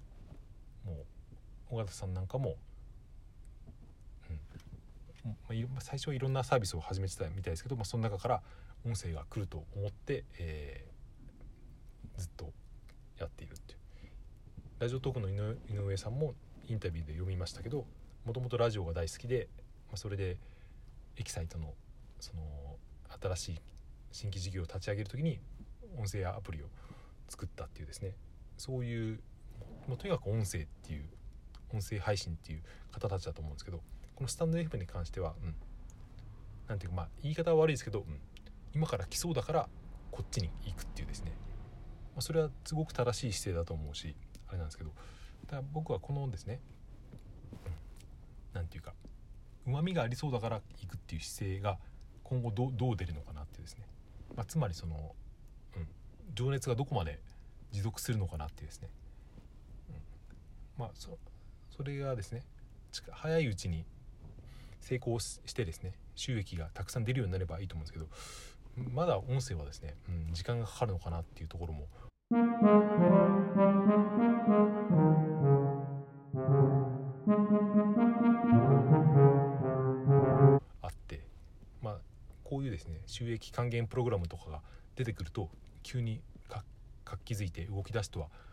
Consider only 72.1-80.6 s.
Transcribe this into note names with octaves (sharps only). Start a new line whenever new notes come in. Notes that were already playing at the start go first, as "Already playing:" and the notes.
A#3
G#3
F3
G3
G3
G#3
A#3
G#3
F3
D#3
C#3
C3
C#3
C3
G#3
G#3
G#3
A#3
A#3
A#3
A#2
C3
C#3
D#3
C#3
C3
C#3
C3
C#3